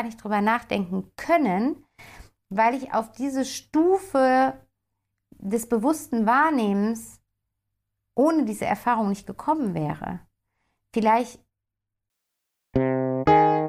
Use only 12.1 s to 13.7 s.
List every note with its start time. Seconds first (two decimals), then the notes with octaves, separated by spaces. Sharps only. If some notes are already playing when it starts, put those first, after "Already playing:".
12.76 C3
13.27 D#3 G#4